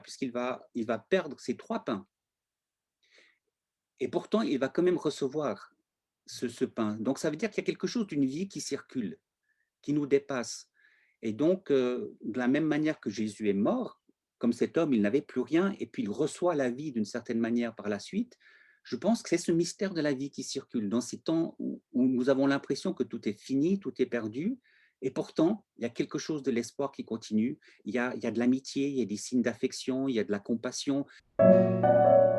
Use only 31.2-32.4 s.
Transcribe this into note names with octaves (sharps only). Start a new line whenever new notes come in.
A#2 F#3 C#5 E5
D5 F#5
C#5 E5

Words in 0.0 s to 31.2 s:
puisqu'il va, il va perdre ses trois pains. Et pourtant, il va quand même recevoir ce, ce pain. Donc, ça veut dire qu'il y a quelque chose d'une vie qui circule, qui nous dépasse. Et donc, euh, de la même manière que Jésus est mort, comme cet homme, il n'avait plus rien, et puis il reçoit la vie d'une certaine manière par la suite, je pense que c'est ce mystère de la vie qui circule dans ces temps où, nous avons l'impression que tout est fini, tout est perdu, et pourtant, il y a quelque chose de l'espoir qui continue, il y a, de l'amitié, il y a des signes d'affection, il y a de la compassion,